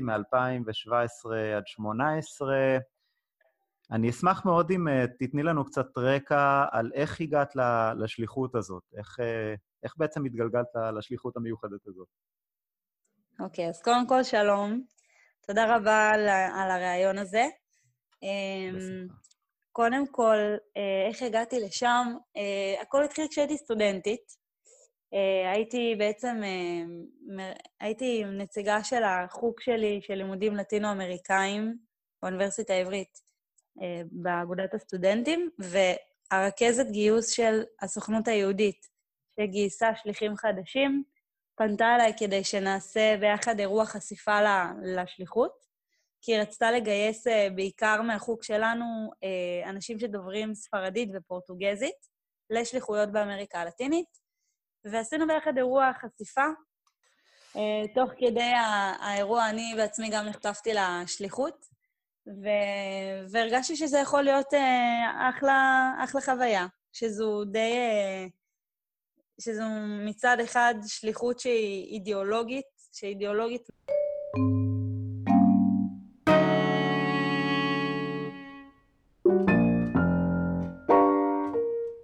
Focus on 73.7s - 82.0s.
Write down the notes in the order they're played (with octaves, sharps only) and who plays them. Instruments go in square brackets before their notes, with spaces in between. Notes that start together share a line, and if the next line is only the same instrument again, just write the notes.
[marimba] C#5 D5
G#2 C4
G3 A#3 C4 C#4 F5 G5
[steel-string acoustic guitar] D3 F#3 A3 [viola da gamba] C#4 [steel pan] D#4 D#5
[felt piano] G3 F#4
A#1 A#3 A6 D#7
F1 F6
D4 G4 B4 F5 A#5 C#6
A#4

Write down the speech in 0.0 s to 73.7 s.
מ-2017 עד 2018. אני אשמח מאוד אם תתני לנו קצת רקע על איך הגעת לשליחות הזאת, איך, איך בעצם התגלגלת לשליחות המיוחדת הזאת. אוקיי, okay, אז קודם כל, שלום. תודה רבה על, על הרעיון הזה. אמ, בשמחה. קודם כל, איך הגעתי לשם? הכל התחיל כשהייתי סטודנטית. אה, הייתי בעצם, אה, הייתי נציגה של החוג שלי של לימודים לטינו-אמריקאים באוניברסיטה העברית, אה, באגודת הסטודנטים, והרכזת גיוס של הסוכנות היהודית, שגייסה שליחים חדשים, פנתה אליי כדי שנעשה ביחד אירוע חשיפה לשליחות, כי היא רצתה לגייס בעיקר מהחוג שלנו אנשים שדוברים ספרדית ופורטוגזית לשליחויות באמריקה הלטינית. ועשינו ביחד אירוע חשיפה. Uh, תוך כדי האירוע אני בעצמי גם נחטפתי לשליחות, ו... והרגשתי שזה יכול להיות uh, אחלה, אחלה חוויה, שזו די... Uh, שזו מצד אחד שליחות שהיא אידיאולוגית, שאידיאולוגית